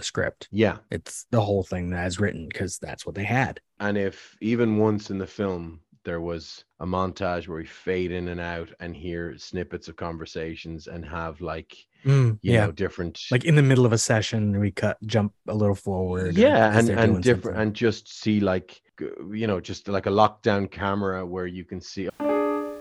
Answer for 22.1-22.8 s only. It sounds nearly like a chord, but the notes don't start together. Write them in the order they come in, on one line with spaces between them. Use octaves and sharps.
D4 D5 G#4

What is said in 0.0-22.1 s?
script yeah. it's the whole thing as written because that's what they had And if even once in the film there was a montage where we fade in and out and hear snippets of conversations and have like Mm, you yeah know different like in the middle of a session we cut jump a little forward yeah as and and different something. and just see like you know just like a lockdown camera where you can see